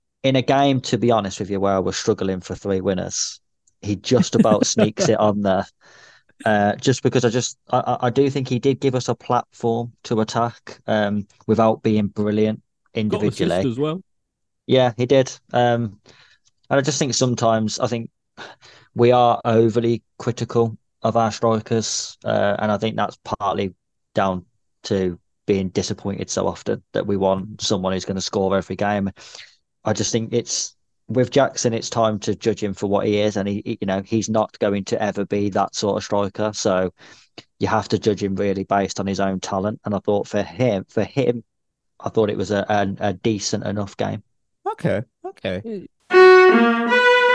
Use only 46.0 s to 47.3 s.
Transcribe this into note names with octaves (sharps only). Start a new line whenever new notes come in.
F#4
A#3
B4